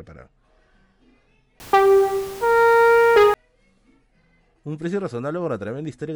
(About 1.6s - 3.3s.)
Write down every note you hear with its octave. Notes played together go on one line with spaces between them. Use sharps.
G4
A#4
G#4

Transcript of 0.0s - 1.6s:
reparar.